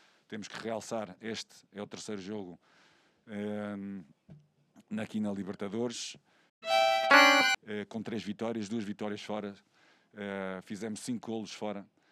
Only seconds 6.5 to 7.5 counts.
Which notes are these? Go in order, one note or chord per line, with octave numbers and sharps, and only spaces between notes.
E5 G5
C#4 D4 G5 C6 F#6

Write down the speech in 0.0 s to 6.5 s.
temos que realçar, este é o terceiro jogo aqui na Libertadores,